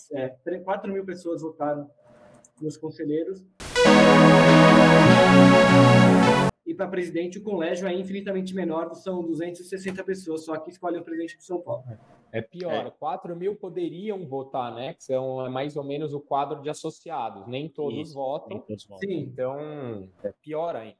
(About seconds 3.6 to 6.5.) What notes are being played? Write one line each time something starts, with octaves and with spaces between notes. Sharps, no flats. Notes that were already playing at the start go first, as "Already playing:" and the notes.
B4
E3 G#3 B3 D#4 C#5
E3 G#3 B3 D#4
B2 F#3 A3 C#4
B2 F#3 A3 C#4
A4
C#3 F#3 A3 B4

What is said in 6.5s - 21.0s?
e para presidente o colégio é infinitamente menor, são 260 pessoas só que escolhem o presidente do São Paulo. É pior, é. 4 mil poderiam votar, né? Que são é mais ou menos o quadro de associados, nem todos Isso, votam. Nem todos votam. Sim. Então, é pior ainda.